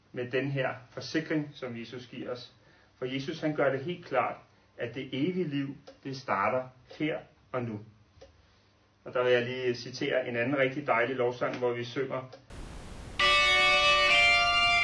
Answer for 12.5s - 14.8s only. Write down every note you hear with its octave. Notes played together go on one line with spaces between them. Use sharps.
F#4 D5 D6 B6
F5 D7 G7